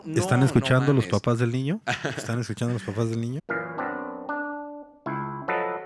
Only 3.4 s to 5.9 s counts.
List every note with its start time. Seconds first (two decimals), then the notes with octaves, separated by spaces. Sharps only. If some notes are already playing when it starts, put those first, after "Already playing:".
3.49 F#2 A#2 E3 F5
3.78 F#2 B3 C4 D4
4.29 D4
5.06 C#2 E4
5.48 F3 F#3 A4 B4 D#5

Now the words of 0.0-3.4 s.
No, ¿Están no escuchando los papás del niño? ¿Están escuchando los papás del niño?